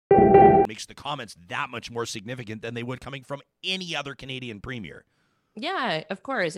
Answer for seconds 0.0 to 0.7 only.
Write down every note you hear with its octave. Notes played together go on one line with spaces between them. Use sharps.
G4
G4